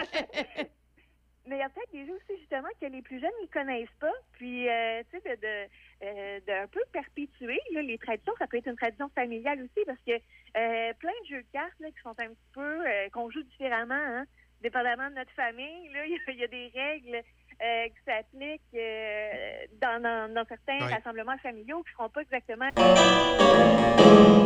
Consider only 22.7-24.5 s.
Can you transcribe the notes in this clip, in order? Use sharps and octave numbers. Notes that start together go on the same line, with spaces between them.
A#2 F#3
B3 E4 D5 E5 G5
G2 A#3 C#5
A1 A#2
A#2
B1 A2 D3 E3 F3 G#3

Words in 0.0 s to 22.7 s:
mais il y a peut-être des jeux aussi, justement, que les plus jeunes ne connaissent pas. Puis, euh, tu sais, de, de, euh, de un peu perpétuer là, les traditions. Ça peut être une tradition familiale aussi, parce que euh, plein de jeux de cartes là, qui sont un petit peu, euh, qu'on joue différemment, hein, dépendamment de notre famille. Là, il y a- il y, a des règles euh, qui s'appliquent euh, dans, dans, dans certains rassemblements familiaux qui ne seront pas exactement